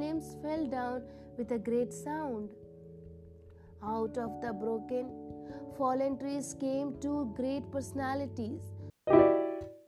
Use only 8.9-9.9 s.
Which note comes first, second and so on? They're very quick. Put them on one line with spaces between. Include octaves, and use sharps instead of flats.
D#5 G4 E4 F#4 D5